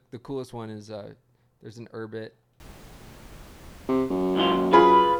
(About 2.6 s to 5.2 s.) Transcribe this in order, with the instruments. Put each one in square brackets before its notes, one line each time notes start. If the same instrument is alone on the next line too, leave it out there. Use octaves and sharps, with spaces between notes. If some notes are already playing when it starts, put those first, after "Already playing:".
[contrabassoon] C3
F#2
[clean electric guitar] C#2 E3 F4
D#2
[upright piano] F4 G#4 B5 [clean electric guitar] B4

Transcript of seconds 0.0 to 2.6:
the coolest one is uh, there's an Urbit